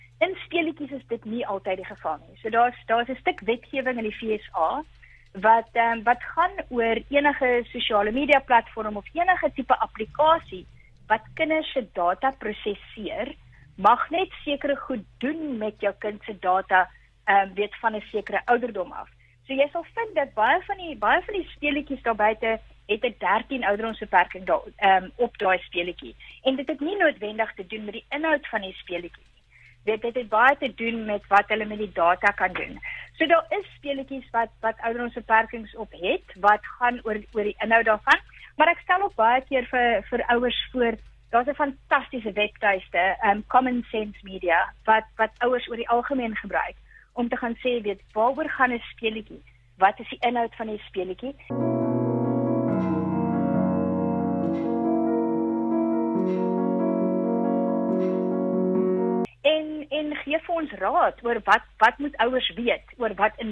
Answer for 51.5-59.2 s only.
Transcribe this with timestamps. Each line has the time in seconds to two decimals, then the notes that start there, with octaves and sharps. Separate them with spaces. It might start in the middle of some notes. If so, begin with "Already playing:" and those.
Already playing: B2 A#3 C#4
51.60 E4
51.82 B2
52.03 A#3
52.24 C#4
52.46 E4
52.68 F#2
52.89 D#3
53.12 A#3
53.33 C#4
53.54 F#2
53.77 D#3
53.98 A#3
54.20 C#4
54.41 E3
54.64 A#3
54.84 E4
55.07 A#4
55.28 E3
55.49 A#3
55.71 E4
55.92 A#4
56.15 F#3
56.36 A#3
56.58 C#4
56.79 E4
57.01 F#3
57.24 A#3
57.44 C#4
57.67 E4
57.89 F#3
58.10 A#3
58.31 C#4
58.53 F#3
58.75 F#3
58.97 A#3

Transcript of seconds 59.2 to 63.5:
En en gee vir ons raad oor wat wat moet ouers weet oor wat in